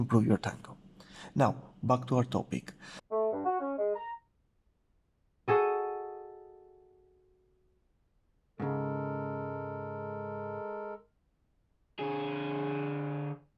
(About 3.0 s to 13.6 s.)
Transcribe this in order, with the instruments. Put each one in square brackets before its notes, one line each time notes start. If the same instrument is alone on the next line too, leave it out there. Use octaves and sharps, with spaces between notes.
[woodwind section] A3
G2
F#4
C#4
G#3
A#5
[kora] F#4 G#4 A4 D#5
[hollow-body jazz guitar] G#2 C#3 [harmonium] G#3 A4 A#4
[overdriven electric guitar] D3 G#4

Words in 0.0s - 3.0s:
improve your tango. Now, back to our topic.